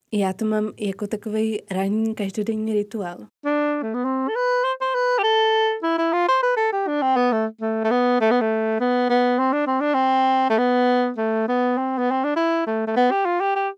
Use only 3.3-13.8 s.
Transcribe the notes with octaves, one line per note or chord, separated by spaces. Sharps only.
D4
A3
B3
C4
A4
B4
C5
C5
B4
G4
A4
E4
E4
F4
C5
B4
A4
G4
D4
C4
B3
A3
A3
A3
B3
A3
B3
A3
B3
B3
C4
D4
C4
D4
C4
A3
B3
A3
B3
C4
B3
C4
D4
E4
A3
A3
B3
G4
F4
G4
G4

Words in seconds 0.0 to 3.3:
Já to mám jako takový ranní každodenní rituál.